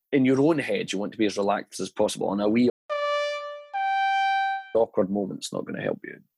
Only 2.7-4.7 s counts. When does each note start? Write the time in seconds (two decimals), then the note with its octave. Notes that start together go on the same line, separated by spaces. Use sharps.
2.90 D5
3.75 G5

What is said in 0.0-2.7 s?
in your own head, you want to be as relaxed as possible, and a wee